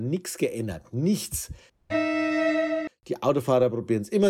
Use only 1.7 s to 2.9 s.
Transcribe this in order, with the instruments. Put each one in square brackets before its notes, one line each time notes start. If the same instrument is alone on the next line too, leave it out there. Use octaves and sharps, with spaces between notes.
[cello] D#4 E5